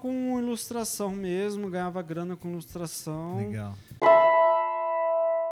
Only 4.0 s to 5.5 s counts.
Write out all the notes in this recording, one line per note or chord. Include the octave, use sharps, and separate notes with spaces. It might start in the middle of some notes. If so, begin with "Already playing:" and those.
E5 A5 B5 C6